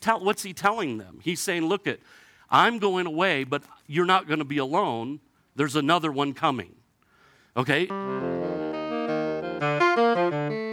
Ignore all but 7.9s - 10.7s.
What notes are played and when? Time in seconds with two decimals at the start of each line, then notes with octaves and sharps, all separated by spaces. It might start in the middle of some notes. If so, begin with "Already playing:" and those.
Already playing: G3
8.01 C3
8.19 F2
8.36 D#3
8.54 D#2
8.72 D#4
8.89 A#3
9.07 D#3
9.25 D#2
9.42 F3
9.60 D3
9.78 F4
9.95 A#3
10.13 F3
10.31 D3
10.48 A3